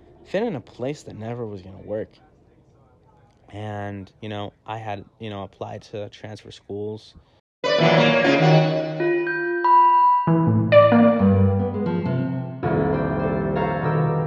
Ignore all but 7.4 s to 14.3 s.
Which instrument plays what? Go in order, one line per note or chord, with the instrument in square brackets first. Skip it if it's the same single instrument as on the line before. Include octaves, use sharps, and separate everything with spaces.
[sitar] B4 C#5 D5
A#2 E3 F#3
A#3 C#5
C#3 C#4 F4
D#3 F#4
[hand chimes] F4
G6
B5
[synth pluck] E3
A2
D5
A#3
[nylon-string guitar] G2
B3
G#3
F3
C3
[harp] D#1 C2 F2
G4 C5
A4 C5
A4 C5 C#5 F5 A#5
B2 D#3 G4 E6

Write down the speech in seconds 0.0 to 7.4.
fit in a place that never was going to work. And, you know, I had, you know, applied to transfer schools.